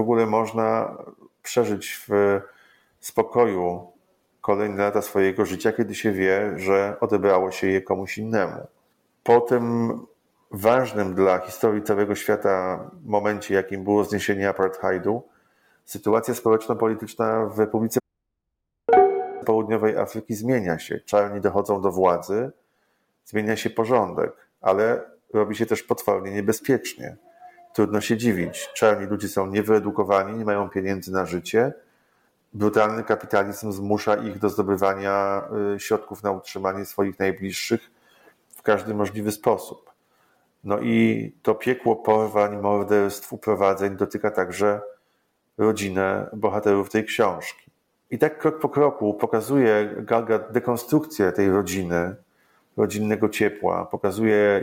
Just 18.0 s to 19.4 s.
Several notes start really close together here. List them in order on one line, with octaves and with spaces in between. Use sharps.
A#4 F#5 G4